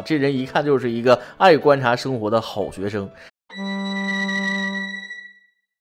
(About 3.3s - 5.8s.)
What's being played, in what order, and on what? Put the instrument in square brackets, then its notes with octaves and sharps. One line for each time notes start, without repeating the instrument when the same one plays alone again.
[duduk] G3 [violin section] B6